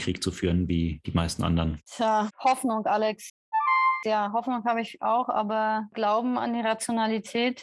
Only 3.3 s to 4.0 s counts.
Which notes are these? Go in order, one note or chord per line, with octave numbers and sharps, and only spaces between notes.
A5
D6
C6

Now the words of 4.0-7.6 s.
ja, Hoffnung habe ich auch, aber Glauben an die Rationalität